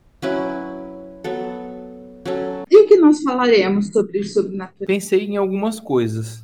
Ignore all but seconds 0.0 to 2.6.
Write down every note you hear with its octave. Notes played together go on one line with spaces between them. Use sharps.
F#3 C#4 E4 B4
F#3 B3 A4
F#3 C#4 A4